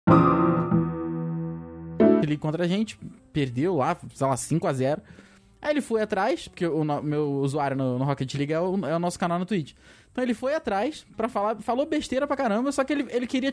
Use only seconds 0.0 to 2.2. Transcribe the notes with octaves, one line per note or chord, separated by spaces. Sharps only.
A#1 E2 C#3 C5 D6 D#6
E2
A3 D4 E4 F#4